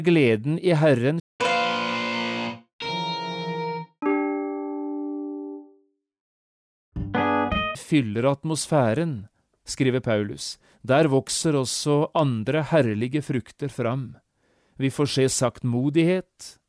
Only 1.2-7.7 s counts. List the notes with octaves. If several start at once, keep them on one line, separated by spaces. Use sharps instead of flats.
A#2 B4 C5 F5
C#3 E3 F3 A#4
D4 G4
G2 G3
B3 D4 G#4
A3 D#5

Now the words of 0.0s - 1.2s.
gleden i Herren